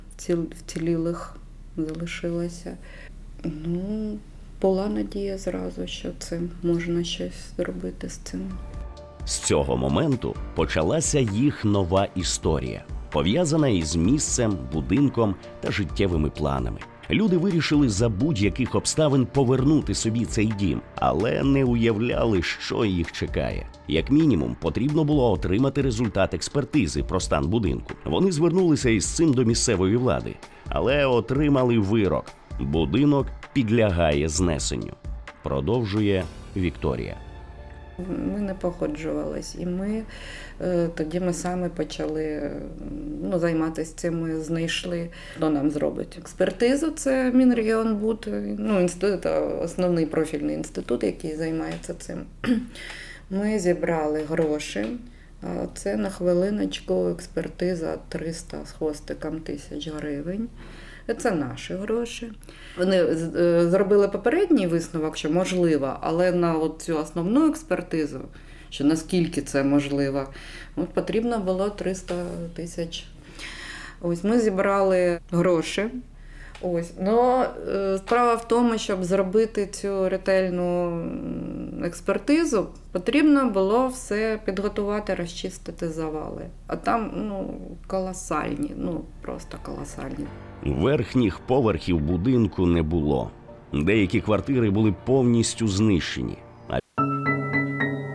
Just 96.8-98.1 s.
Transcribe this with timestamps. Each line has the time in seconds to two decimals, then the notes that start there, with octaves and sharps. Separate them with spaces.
96.98 C#3 E6
97.26 C#3 B6
97.53 C#3 B6
97.80 C#3 A#6